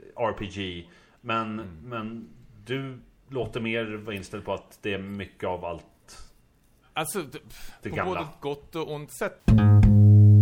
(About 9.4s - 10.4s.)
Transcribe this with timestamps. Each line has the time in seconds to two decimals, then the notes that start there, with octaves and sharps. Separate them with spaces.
9.48 A2
9.58 G#2
9.83 G#2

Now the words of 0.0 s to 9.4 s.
RPG. Men, Mm. men du låter mer vara inställd på att det är mycket av allt. Alltså, det, Det på gamla. både gott och ont sätt.